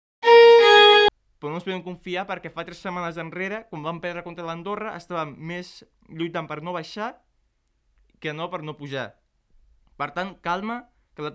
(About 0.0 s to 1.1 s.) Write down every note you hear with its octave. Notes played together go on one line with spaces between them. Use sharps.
A#4
G#4